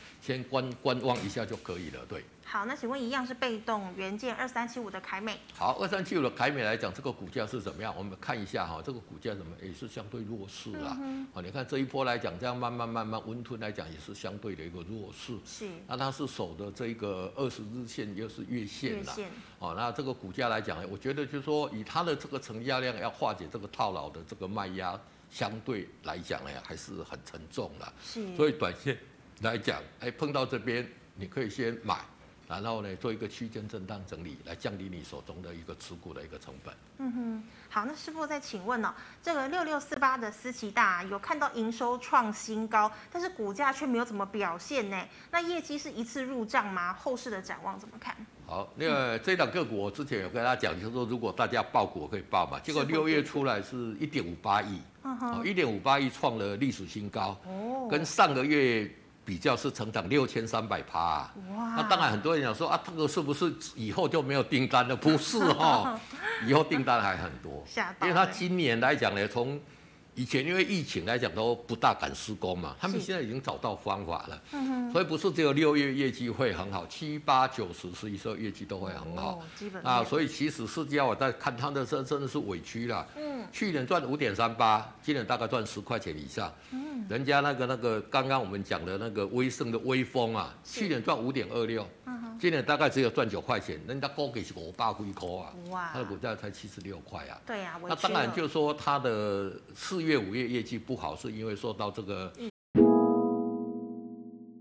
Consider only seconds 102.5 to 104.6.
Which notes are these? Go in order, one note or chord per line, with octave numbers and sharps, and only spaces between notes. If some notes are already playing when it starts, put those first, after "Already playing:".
G#3 A#3 B3 E4 G#4